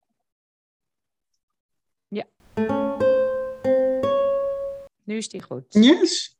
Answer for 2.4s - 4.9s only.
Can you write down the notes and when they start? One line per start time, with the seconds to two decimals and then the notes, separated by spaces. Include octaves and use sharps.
2.57 A3
2.69 C#4
3.00 C5
3.64 C4
4.03 C#5